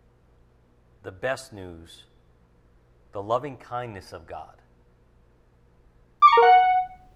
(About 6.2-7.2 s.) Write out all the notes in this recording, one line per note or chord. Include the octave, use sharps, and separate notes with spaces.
D6
C#6
A#5
A#4
F#5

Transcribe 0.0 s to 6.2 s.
the best news, the loving kindness of God.